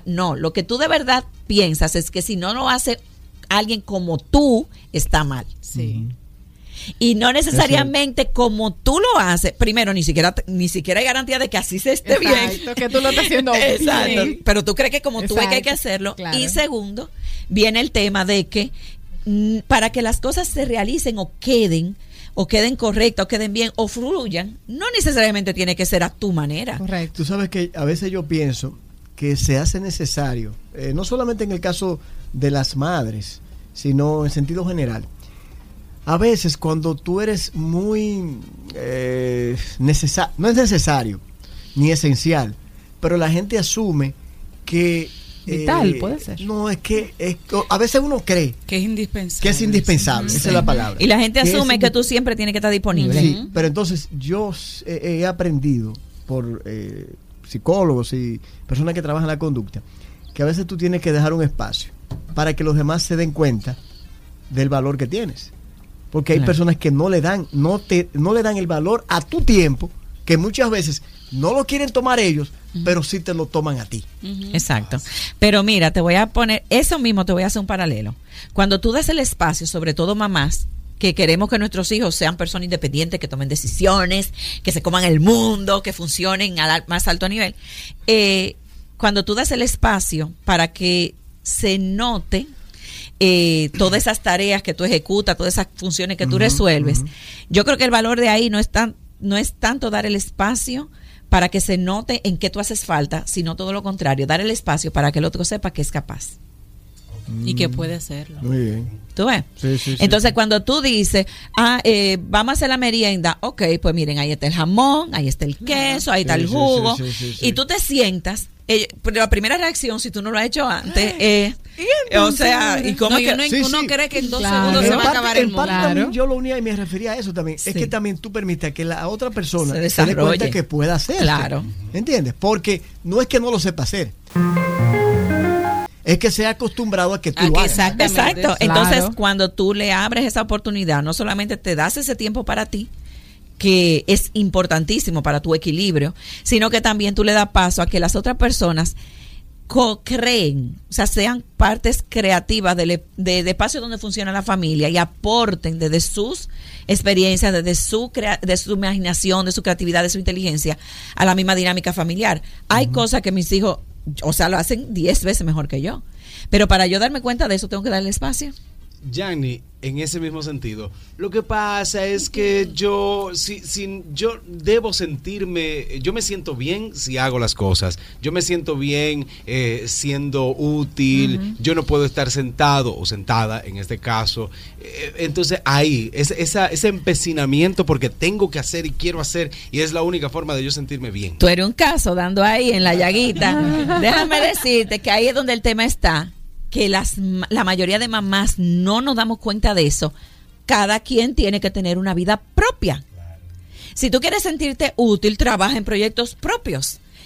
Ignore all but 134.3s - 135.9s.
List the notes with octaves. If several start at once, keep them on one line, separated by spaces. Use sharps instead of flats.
F3
C5
A#2
G#4
F#2
D#4
F4
G#5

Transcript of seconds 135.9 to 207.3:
es que sea acostumbrado a que tú A lo que. Exacto. Claro. Entonces, cuando tú le abres esa oportunidad, no solamente te das ese tiempo para ti, que es importantísimo para tu equilibrio, sino que también tú le das paso a que las otras personas co-creen, o sea, sean partes creativas del, de, de espacio donde funciona la familia y aporten desde sus experiencias, desde su, crea- de su imaginación, de su creatividad, de su inteligencia a la misma dinámica familiar. Hay cosas que mis hijos, o sea, lo hacen 10 veces mejor que yo. Pero para yo darme cuenta de eso, tengo que darle espacio. Yanni, en ese mismo sentido, lo que pasa es que yo, si, si- yo debo sentirme, yo me siento bien si hago las cosas, yo me siento bien eh, siendo útil, yo no puedo estar sentado o sentada en este caso. Eh, entonces ahí, es, esa, ese empecinamiento porque tengo que hacer y quiero hacer y es la única forma de yo sentirme bien. Tú eres un caso dando ahí en la llaguita. Déjame decirte que ahí es donde el tema está, que las, la mayoría de mamás no nos damos cuenta de eso. Cada quien tiene que tener una vida propia. Si tú quieres sentirte útil, trabaja en proyectos propios.